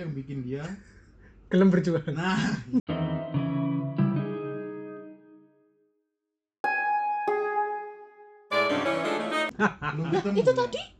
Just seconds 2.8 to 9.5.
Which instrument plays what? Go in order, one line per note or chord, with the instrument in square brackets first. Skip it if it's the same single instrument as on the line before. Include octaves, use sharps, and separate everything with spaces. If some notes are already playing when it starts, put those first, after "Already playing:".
[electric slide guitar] E2 D#3 E3 C4 D#4 E4
C#3 E3 E4
C#3 G3 E4
D#4 G#4
[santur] G#5
G#4
[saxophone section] A2 G#3 E4 D5
G2 C3 F#3 G#3 C#4 D#4
E3 C#4
G#3 A3 D4 D#4 F4 A4
A3
D#4